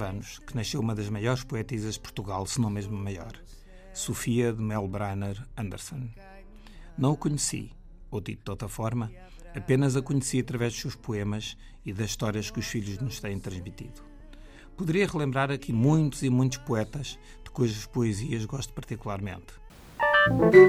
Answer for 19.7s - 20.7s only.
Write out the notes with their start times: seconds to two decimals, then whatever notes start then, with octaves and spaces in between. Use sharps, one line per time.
20.00 D5 A5 A#5
20.13 D5 E6 G6
20.26 A#1 C4
20.39 E3 F3 A3
20.53 D3 G3 F#4 B6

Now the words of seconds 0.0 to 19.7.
anos que nasceu uma das maiores poetisas de Portugal, se não mesmo a maior, Sofia de Melbrenner Anderson. Não o conheci, ou dito de outra forma, apenas a conheci através dos seus poemas e das histórias que os filhos nos têm transmitido. Poderia relembrar aqui muitos e muitos poetas de cujas poesias gosto particularmente.